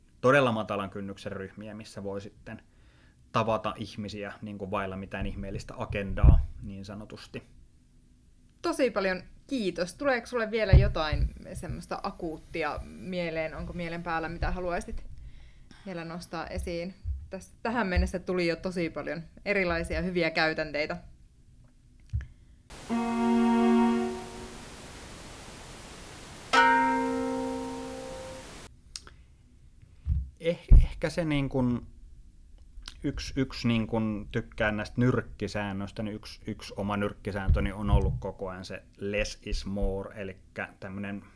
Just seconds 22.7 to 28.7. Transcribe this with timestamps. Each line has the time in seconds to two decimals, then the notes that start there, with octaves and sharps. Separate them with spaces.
22.90 A#3 F#4
26.53 C4 A#4 F#6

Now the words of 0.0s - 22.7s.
todella matalan kynnyksen ryhmiä, missä voi sitten tavata ihmisiä niin kuin vailla mitään ihmeellistä agendaa niin sanotusti. Tosi paljon kiitos. Tuleeko sulle vielä jotain semmoista akuuttia mieleen? Onko mielen päällä, mitä haluaisit vielä nostaa esiin. Tästä, tähän mennessä tuli jo tosi paljon erilaisia hyviä käytänteitä.